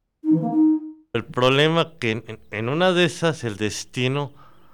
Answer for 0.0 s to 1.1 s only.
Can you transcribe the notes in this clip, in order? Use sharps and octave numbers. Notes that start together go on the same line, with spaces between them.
D#4
E3
A#3
D#4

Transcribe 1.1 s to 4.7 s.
el problema que en una de esas el destino